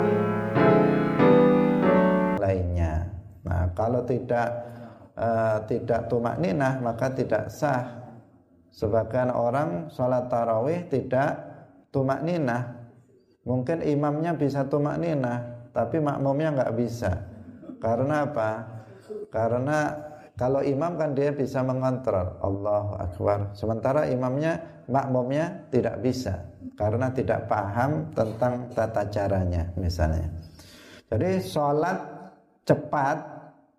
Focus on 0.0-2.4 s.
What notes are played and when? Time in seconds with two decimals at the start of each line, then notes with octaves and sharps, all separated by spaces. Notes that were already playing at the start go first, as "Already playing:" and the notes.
Already playing: A2 F3 G#3
0.55 D3 F3 G#3 C4 E4
1.19 E3 G3 B3 D4
1.82 F#3 A3 D4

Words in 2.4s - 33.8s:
lainnya. Nah kalau tidak e, tidak tumak ninah maka tidak sah. Sebagian orang sholat tarawih tidak tumak ninah Mungkin imamnya bisa tumak nina, tapi makmumnya nggak bisa. Karena apa? Karena kalau imam kan dia bisa mengontrol Allahu Akbar. Sementara imamnya, makmumnya tidak bisa. Karena tidak paham tentang tata caranya misalnya. Jadi sholat cepat